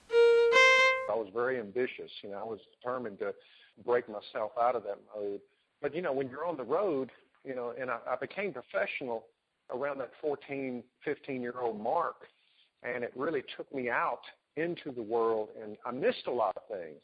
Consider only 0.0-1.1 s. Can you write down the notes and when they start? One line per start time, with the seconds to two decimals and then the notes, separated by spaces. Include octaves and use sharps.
0.11 A#4
0.53 C5